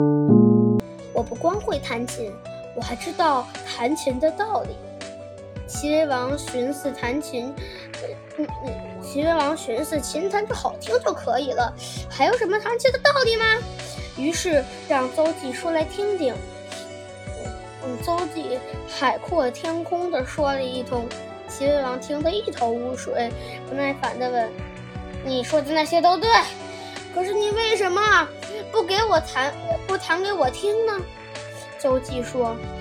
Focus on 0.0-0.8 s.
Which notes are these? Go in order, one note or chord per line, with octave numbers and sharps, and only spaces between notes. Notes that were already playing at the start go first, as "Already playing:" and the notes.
Already playing: D3 D4
A#2 G#3